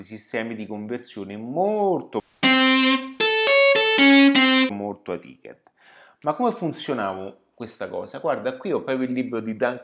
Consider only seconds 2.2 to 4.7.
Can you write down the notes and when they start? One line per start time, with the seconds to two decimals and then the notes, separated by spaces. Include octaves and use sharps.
2.44 C4
3.21 A4
3.47 C#5
3.76 A4
3.99 C#4
4.36 C4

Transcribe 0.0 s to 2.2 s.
sistemi di conversione molto